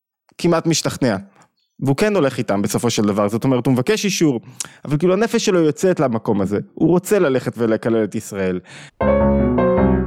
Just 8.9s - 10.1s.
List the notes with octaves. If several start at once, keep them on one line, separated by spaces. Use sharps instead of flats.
C#2 C5
C#5
C#2
B2
F#3 C5
C2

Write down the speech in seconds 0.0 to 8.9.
כמעט משתכנע. והוא כן הולך איתם בסופו של דבר, זאת אומרת הוא מבקש אישור, אבל כאילו הנפש שלו יוצאת למקום הזה, הוא רוצה ללכת ולקלל את ישראל.